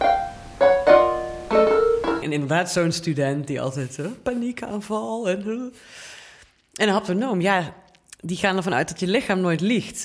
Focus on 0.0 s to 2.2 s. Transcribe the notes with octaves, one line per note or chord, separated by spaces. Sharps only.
F5 G5
C#5 F#5 B5
F4 A#4 D5 D#5 F#5
A3 A4 D#5
A4 A#4
E4 A#4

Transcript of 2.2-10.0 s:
En inderdaad zo'n student die altijd uh, paniekaanval en... Uh. En een haptonoom, ja, die gaan ervan uit dat je lichaam nooit liegt.